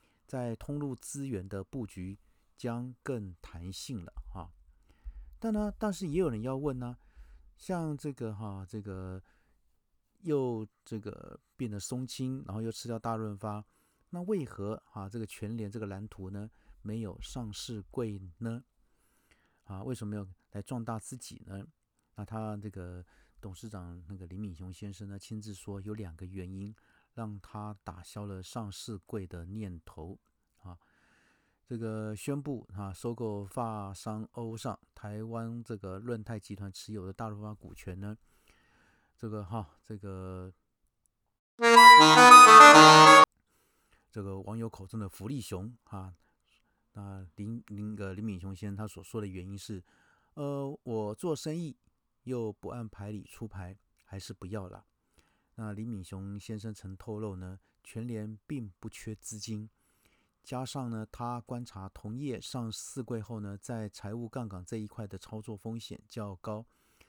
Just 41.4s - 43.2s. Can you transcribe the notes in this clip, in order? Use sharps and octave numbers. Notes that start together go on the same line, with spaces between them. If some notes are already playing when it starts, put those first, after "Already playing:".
A#3
B5
D#3
B3
D#6
A3
D4
D#3
C#5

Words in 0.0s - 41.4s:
在通路资源的布局将更弹性了哈。但呢，但是也有人要问呢，像这个哈，这个又这个变得松轻，然后又吃掉大润发，那为何啊这个全联这个蓝图呢没有上市贵呢？啊，为什么要来壮大自己呢？那他这个董事长那个林敏雄先生呢，亲自说有两个原因让他打消了上市柜的念头啊。这个宣布啊，收购发商欧尚台湾这个润泰集团持有的大润发股权呢，这个哈，这个